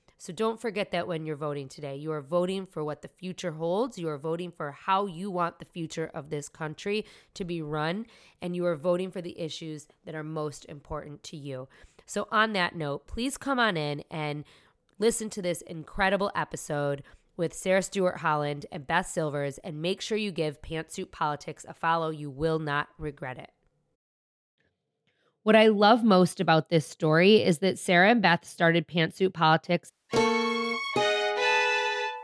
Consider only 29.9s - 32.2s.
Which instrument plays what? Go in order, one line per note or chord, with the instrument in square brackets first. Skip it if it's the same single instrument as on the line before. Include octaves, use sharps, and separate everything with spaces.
[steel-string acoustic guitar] A#3 A4 [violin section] C#6
[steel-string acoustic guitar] G#4 [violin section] D#5 F#5
[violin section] B4 A5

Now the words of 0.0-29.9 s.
So don't forget that when you're voting today. You are voting for what the future holds. You are voting for how you want the future of this country to be run. And you are voting for the issues that are most important to you. So, on that note, please come on in and listen to this incredible episode with Sarah Stewart Holland and Beth Silvers. And make sure you give Pantsuit Politics a follow. You will not regret it. What I love most about this story is that Sarah and Beth started Pantsuit Politics